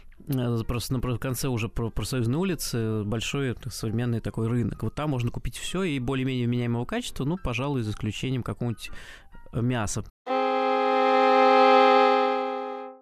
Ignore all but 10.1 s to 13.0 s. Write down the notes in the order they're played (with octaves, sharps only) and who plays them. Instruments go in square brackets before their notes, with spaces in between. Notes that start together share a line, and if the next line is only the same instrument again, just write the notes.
[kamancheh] C4 G#4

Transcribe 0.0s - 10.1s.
просто на конце уже профсоюзной улицы большой современный такой рынок. Вот там можно купить все и более-менее меняемого качества, ну, пожалуй, за исключением какого-нибудь мяса.